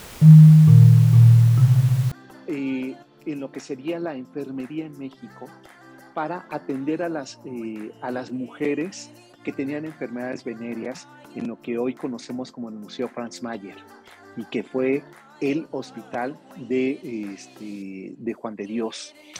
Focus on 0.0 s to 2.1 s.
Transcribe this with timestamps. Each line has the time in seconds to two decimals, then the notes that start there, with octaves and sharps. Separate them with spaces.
0.21 D#3
0.68 A#2
1.13 A#2
1.58 C3